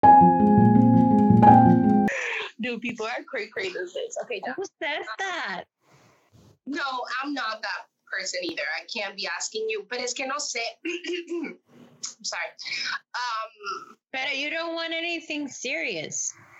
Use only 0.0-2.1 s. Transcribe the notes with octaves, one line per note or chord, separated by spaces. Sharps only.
C4 G#5
F3
G#3
A#2
C4
F3
G#3
A#2
G#5
C4 G5
F3
G#3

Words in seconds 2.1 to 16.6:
Dude, people are crazy, crazy these days. Okay, who says that? No, I'm not that person either. I can't be asking you, but es que no sé. I'm sorry. Um, but you don't want anything serious.